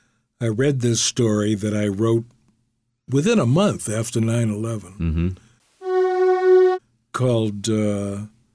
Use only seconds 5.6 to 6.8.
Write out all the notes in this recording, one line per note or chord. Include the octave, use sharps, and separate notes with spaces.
F#4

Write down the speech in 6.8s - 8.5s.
called uh,